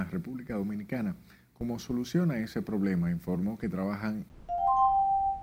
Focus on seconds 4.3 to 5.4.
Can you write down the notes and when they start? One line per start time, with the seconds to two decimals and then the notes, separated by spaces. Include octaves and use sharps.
4.49 F5
4.58 G5
4.67 C6
4.77 G5